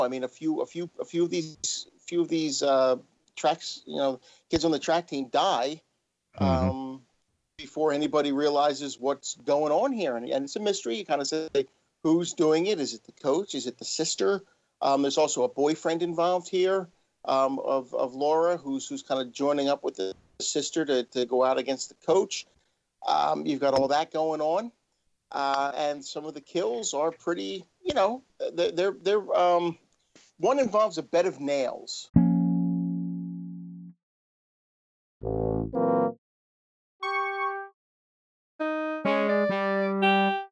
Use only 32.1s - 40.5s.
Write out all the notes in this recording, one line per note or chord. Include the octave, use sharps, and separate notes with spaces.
F3 A#3 C#4
A1
A#2 E3 F#3 A#3 C4 B4
G4 C#6
D#4
G#3 C#4
D5
G3
G4